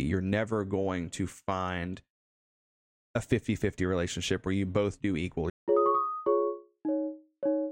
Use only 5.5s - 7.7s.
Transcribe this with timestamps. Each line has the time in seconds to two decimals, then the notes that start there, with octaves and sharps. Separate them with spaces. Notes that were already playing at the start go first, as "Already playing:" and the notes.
5.68 F4 G#4 C#5
5.77 D#6
5.86 C#6
5.94 D#6
6.26 F4 G#4 C#5 C#6
6.85 D#4 C#5
7.43 D#4 C#5